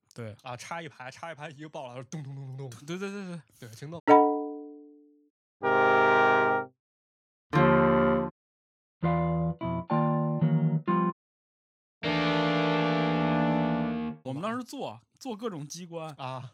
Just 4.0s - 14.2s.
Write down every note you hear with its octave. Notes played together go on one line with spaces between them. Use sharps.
D4 A4 D#5 F#5 B5
G#2 C3 G4 A#4
D#2 D3 F3
E2 E3 F4 B4 D5 F5
F2 B2 E4
D#3 A#3 F4 D5 G5 A5
D#3 E3 F#3 A#3
F3 G3 B3 F4
D#3 E3 A3 A#3 D4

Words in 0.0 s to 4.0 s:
对。啊，插一排，插一排一个爆了，咚咚咚咚咚，对对对对，对，就弄。